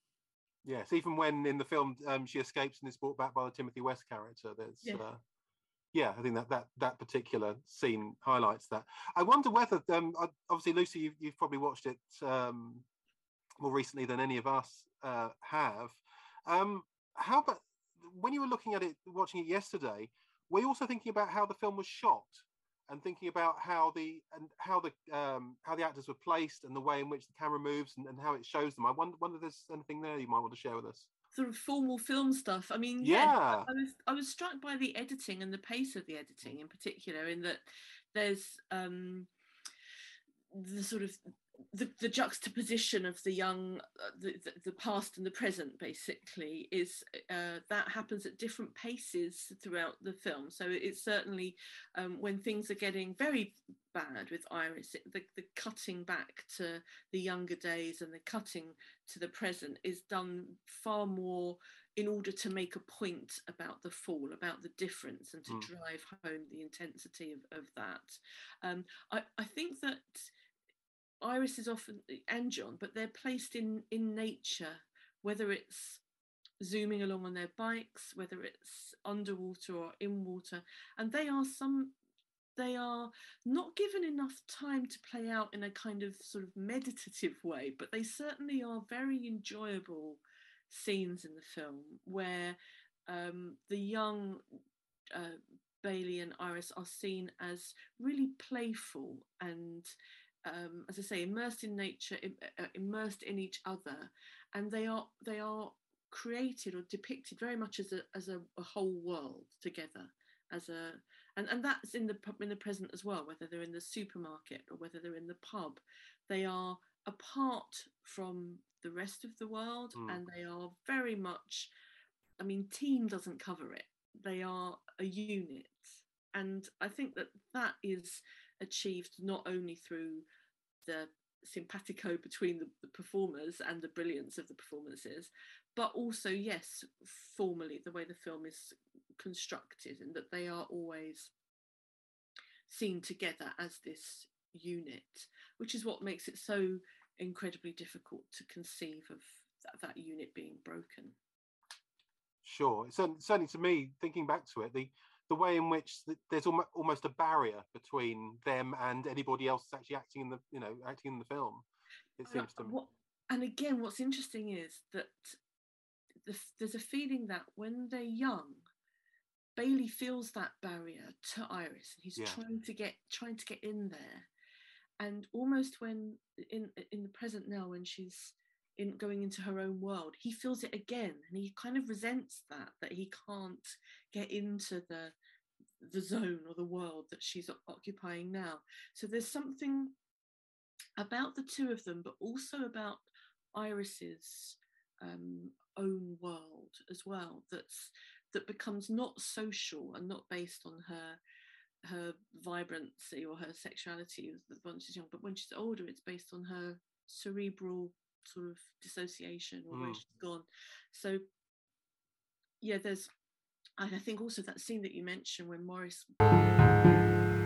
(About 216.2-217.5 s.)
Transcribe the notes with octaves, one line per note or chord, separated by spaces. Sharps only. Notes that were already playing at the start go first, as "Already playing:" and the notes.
Already playing: G#2 A4
F3
G#2
F3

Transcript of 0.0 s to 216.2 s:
Yes, even when in the film um, she escapes and is brought back by the Timothy West character, there's yeah. Uh, yeah, I think that that that particular scene highlights that. I wonder whether um, obviously Lucy, you've, you've probably watched it um, more recently than any of us uh, have. Um, how about when you were looking at it, watching it yesterday? Were also thinking about how the film was shot and thinking about how the and how the um, how the actors were placed and the way in which the camera moves and, and how it shows them? I wonder, wonder if there's anything there you might want to share with us. Sort of formal film stuff. I mean, yeah, yeah. I was I was struck by the editing and the pace of the editing in particular, in that there's um, the sort of the, the juxtaposition of the young, uh, the, the, the, past and the present, basically, is uh, that happens at different paces throughout the film. So it's certainly um, when things are getting very bad with Iris, it, the, the cutting back to the younger days and the cutting to the present is done far more in order to make a point about the fall, about the difference, and to mm. drive home the intensity of, of that. Um, I, I think that Iris is often and John, but they're placed in in nature, whether it's zooming along on their bikes, whether it's underwater or in water, and they are some they are not given enough time to play out in a kind of sort of meditative way, but they certainly are very enjoyable scenes in the film where um, the young uh, Bayley and Iris are seen as really playful and um, as I say, immersed in nature, uh, immersed in each other, and they are they are created or depicted very much as a as a, a whole world together as a and, and that's in the in the present as well whether they're in the supermarket or whether they're in the pub. They are apart from the rest of the world mm. and they are very much i mean team doesn't cover it. They are a unit. And i think that that is achieved not only through the simpatico between the, the, performers and the brilliance of the performances, but also, yes, formally, the way the film is constructed, and that they are always seen together as this unit, which is what makes it so incredibly difficult to conceive of that, that unit being broken. Sure, certainly to me, thinking back to it, the the way in which there's almost a barrier between them and anybody else that's actually acting in the you know acting in the film it seems to me what, and again what's interesting is that the, there's a feeling that when they're young Bayley feels that barrier to iris and he's yeah. trying to get trying to get in there and almost when in in the present now when she's in going into her own world. He feels it again and he kind of resents that that he can't get into the the zone or the world that she's occupying now. So there's something about the two of them but also about iris's um, own world as well that's that becomes not social and not based on her her vibrancy or her sexuality when she's young but when she's older it's based on her cerebral sort of dissociation or mm. where she's gone. So yeah, there's I think also that scene that you mentioned when Morris